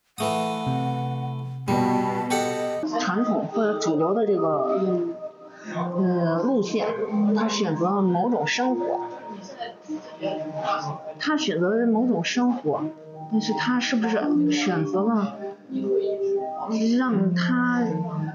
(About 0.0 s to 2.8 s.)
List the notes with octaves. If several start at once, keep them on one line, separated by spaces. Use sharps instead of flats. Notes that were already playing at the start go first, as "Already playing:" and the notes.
E3 A3 F#5 D#6
C3
B2 G3 A5
G4 A4 D#5 F#5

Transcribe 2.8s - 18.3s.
传统或者主流的这个嗯路线，她选择了某种生活，他选择了某种生活，但是他是不是选择了？让他